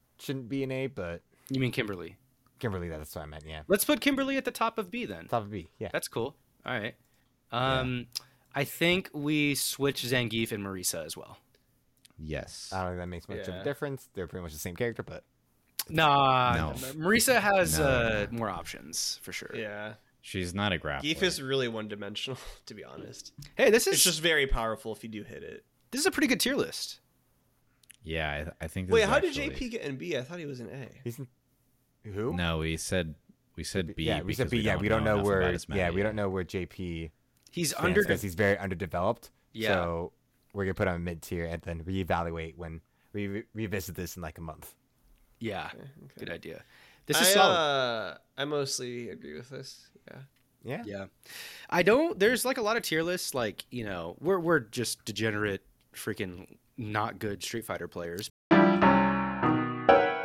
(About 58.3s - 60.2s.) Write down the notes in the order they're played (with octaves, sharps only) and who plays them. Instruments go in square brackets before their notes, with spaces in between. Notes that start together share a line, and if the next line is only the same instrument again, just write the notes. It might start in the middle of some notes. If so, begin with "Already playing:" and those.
[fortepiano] F3 G3 D4 E4
C2 C3 C#4
B2 D#3
A#4 B4 C#5 E5 F#5 G5